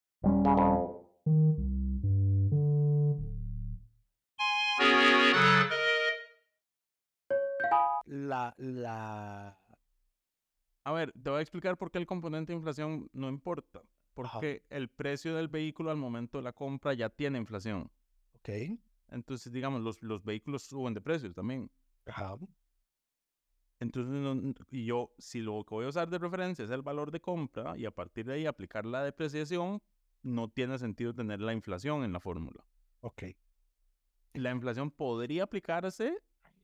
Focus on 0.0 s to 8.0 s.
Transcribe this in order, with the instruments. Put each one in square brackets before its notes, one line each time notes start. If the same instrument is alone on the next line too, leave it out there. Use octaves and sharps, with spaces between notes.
[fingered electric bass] D#1 G3 C#4
[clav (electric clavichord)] C#3
F2
[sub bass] D#3
C2
G2
D3
D1
[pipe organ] G#5 C6
B3 C#4 F#4 G#4 A#4 C#5
C#3 F#3 A4 D#6 F#6 A6
A#4 D#5
[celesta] C#5
F5 G6
F5 G#5 B5 D#6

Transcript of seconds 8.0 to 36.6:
la, la. A ver, te voy a explicar por qué el componente de inflación no importa. Porque el precio del vehículo al momento de la compra ya tiene inflación. Ok. Entonces, digamos, los, los vehículos suben de precio también. Ajá. Entonces, y yo, si lo que voy a usar de referencia es el valor de compra y a partir de ahí aplicar la depreciación, no tiene sentido tener la inflación en la fórmula. Ok. La inflación podría aplicarse